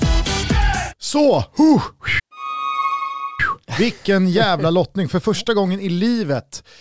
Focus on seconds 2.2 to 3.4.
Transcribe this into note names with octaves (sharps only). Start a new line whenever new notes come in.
C#6 D#6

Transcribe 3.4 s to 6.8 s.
vilken jävla lottning. För första gången i livet,